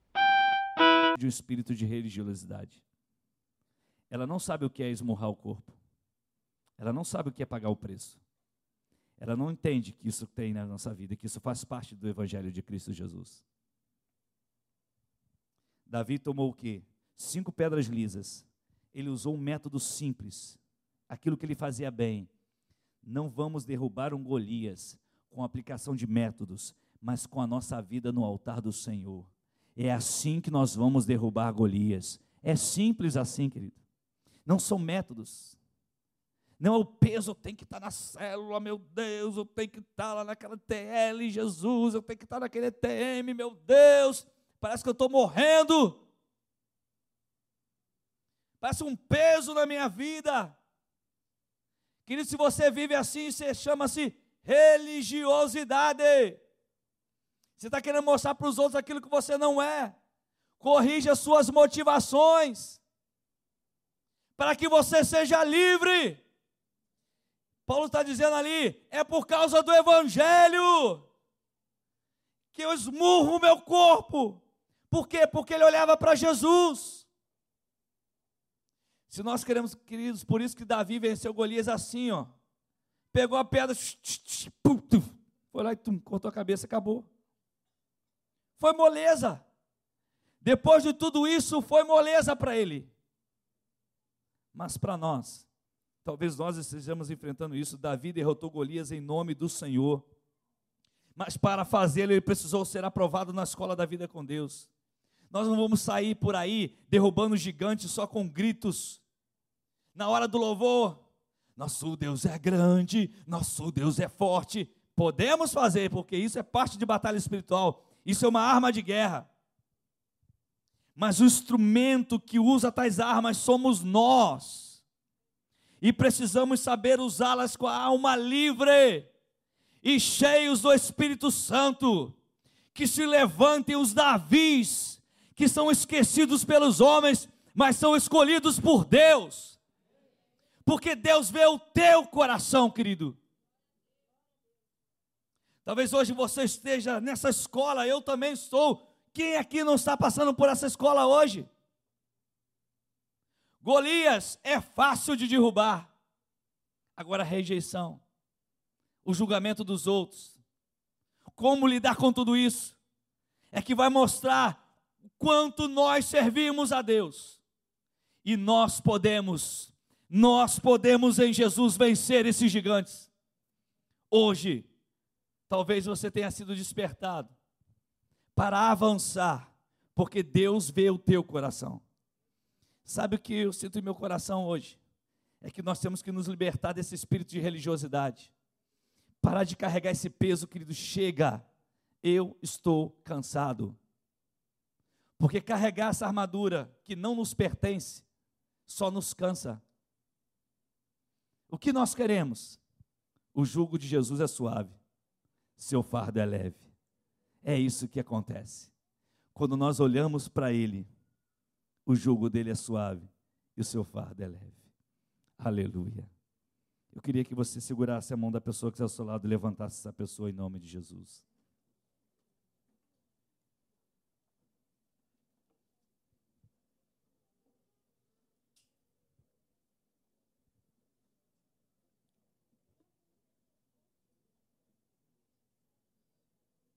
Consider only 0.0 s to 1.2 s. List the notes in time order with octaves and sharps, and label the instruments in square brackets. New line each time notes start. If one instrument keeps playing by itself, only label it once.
[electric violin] G5
E4 B4